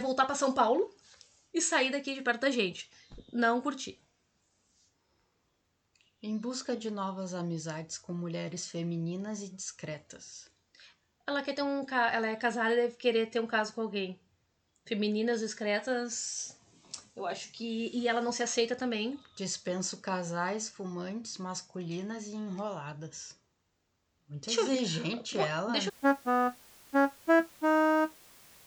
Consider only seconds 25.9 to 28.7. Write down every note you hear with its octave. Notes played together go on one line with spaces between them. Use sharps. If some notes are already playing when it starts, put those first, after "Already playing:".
C#4
B3
C#4
E4
D#4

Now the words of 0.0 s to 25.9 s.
voltar pra São Paulo e sair daqui de perto da gente. Não curti. Em busca de novas amizades com mulheres femininas e discretas. Ela quer ter um ela é casada e deve querer ter um caso com alguém. Femininas discretas, eu acho que e ela não se aceita também. Dispenso casais fumantes masculinas e enroladas. Muito Deixa eu ver. exigente Pô, ela, Deixa